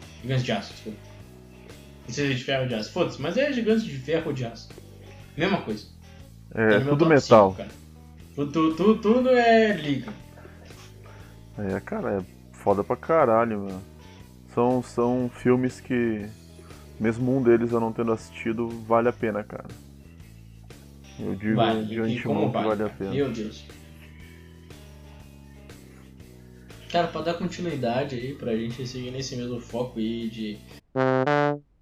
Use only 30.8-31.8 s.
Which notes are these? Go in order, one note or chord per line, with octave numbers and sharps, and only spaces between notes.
C3
D3